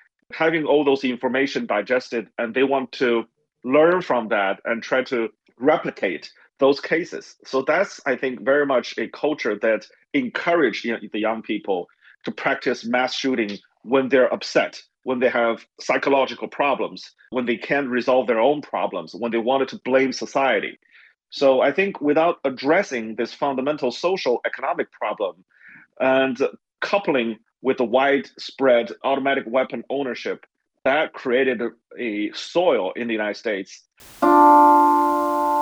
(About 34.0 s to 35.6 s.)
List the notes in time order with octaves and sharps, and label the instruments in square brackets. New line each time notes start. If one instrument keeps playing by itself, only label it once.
[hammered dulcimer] D4 F4